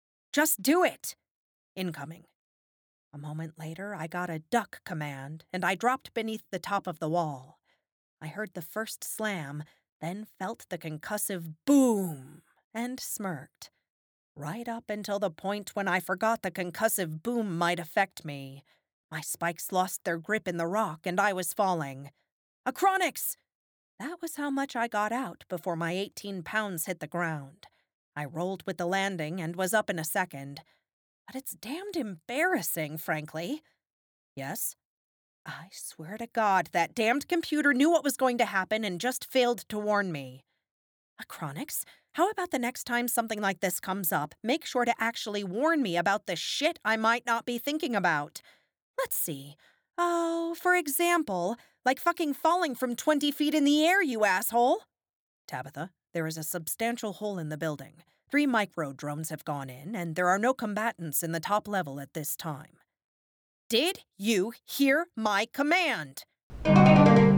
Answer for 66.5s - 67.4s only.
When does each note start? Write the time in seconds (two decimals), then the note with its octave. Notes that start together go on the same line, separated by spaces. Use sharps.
66.65 D3 G3 C4 D#4
66.76 F#4
66.86 D#4
66.96 D4
67.06 A#3
67.16 A#3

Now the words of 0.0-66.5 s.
Just do it! Incoming. A moment later, I got a duck command, and I dropped beneath the top of the wall. I heard the first slam, then felt the concussive boom, and smirked. Right up until the point when I forgot the concussive boom might affect me. My spikes lost their grip in the rock, and I was falling. Achronyx! That was how much I got out before my 18 pounds hit the ground. I rolled with the landing and was up in a second. But it's damned embarrassing, frankly. Yes? I swear to God, that damned computer knew what was going to happen and just failed to warn me. Achronyx, how about the next time something like this comes up, make sure to actually warn me about the shit I might not be thinking about? Let's see. Oh, for example, like fucking falling from 20 feet in the air, you asshole! Tabitha, there is a substantial hole in the building. Three micro drones have gone in, and there are no combatants in the top level at this time. Did you hear my command?